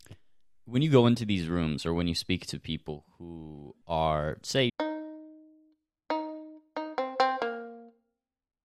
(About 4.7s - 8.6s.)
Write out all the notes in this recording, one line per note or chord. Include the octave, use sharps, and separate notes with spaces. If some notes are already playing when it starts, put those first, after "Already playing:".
D#4
D#4
D#4
C4
C4
A#3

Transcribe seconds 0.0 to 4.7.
when you go into these rooms or when you speak to people who are say